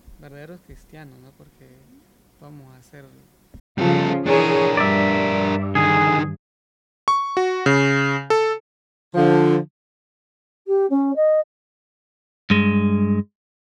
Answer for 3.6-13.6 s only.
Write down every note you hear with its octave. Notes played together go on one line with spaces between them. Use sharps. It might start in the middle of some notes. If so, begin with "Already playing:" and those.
C#3 F3 G3 F4 A4
E3 D4 G#4 A#4 C#5
G2 D5 E5
D3 D#3 G#4
C#6
F#4
C#3
A4
D3 F3
G4
C#4
D#5
G2 G#3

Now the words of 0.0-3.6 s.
verdaderos cristianos, ¿no? Porque vamos a hacer